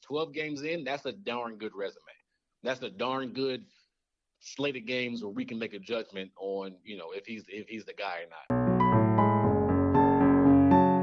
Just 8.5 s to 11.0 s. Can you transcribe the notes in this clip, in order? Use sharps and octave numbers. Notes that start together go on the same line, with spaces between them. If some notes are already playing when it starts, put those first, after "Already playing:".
Already playing: B1
F#3
B5
A2
G#3 B5
F#1
F#2
F#1 A5
F#2
C#3
F#3 A5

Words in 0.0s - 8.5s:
12 games in, that's a darn good resume. That's a darn good slated games where we can make a judgment on, you know, if he's if he's the guy or not.